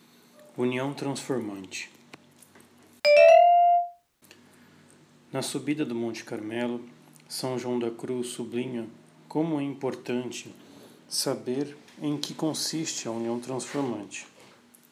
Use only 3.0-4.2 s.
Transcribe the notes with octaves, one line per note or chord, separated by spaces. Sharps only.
D5
E5
F5